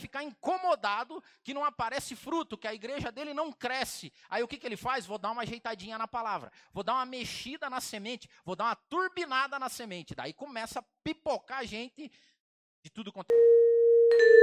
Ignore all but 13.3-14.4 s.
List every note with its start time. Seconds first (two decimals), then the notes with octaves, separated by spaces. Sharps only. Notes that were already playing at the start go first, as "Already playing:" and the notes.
Already playing: A#4
14.11 A#4
14.19 A4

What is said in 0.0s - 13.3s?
ficar incomodado que não aparece fruto, que a igreja dele não cresce. Aí o que, que ele faz? Vou dar uma ajeitadinha na palavra. Vou dar uma mexida na semente. Vou dar uma turbinada na semente. Daí começa a pipocar gente de tudo quanto